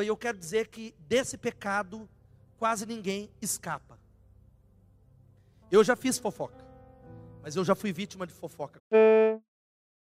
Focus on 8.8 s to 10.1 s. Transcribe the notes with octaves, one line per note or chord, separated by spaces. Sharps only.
A3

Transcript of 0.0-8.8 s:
E eu quero dizer que desse pecado quase ninguém escapa. Eu já fiz fofoca. Mas eu já fui vítima de fofoca.